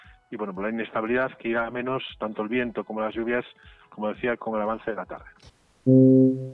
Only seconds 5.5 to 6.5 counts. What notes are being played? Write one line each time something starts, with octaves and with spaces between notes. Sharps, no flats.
C3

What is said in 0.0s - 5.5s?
y bueno, por la inestabilidad que irá a menos, tanto el viento como las lluvias, como decía, con el avance de la tarde.